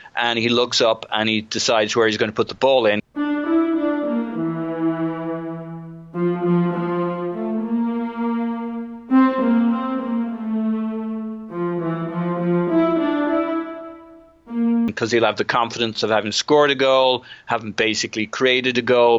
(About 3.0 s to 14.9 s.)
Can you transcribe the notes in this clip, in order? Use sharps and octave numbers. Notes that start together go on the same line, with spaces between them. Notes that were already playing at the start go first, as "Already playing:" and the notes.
D4
E4
D4
A#3
E3
F3
F3
F3
A3
A#3
C4
A#3
C4
A#3
A3
F3
E3
F3
F3
E4
D4
E4
A#3